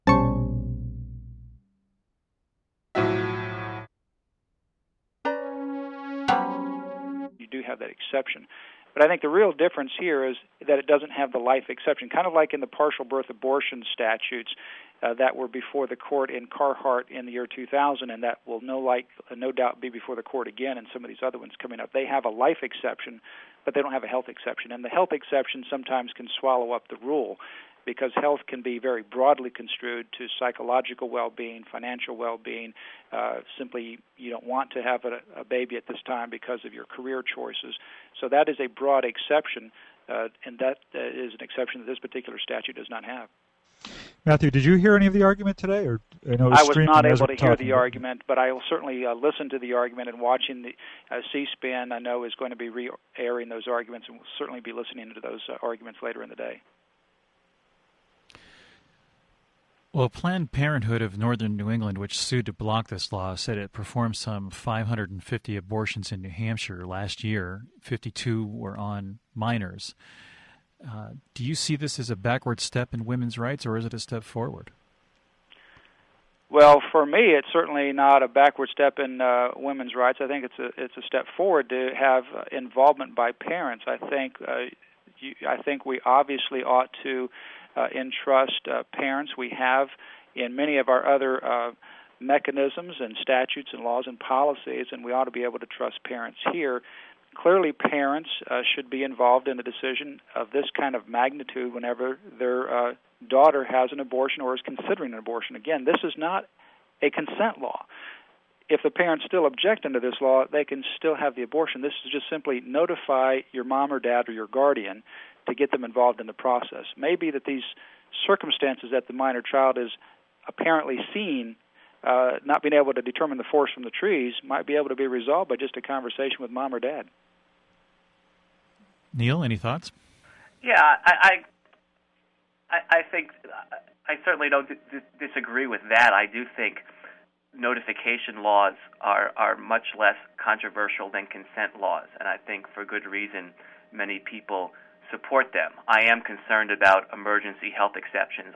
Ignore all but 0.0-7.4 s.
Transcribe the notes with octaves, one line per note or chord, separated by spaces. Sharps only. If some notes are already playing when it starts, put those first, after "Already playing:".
A#1 B2 G3 C#4 C5 A5 C#6
B1 A2 F3 F#3 F#4 E5
C#4 B4 D5 A#5
F#3 G3 B3 C5 B5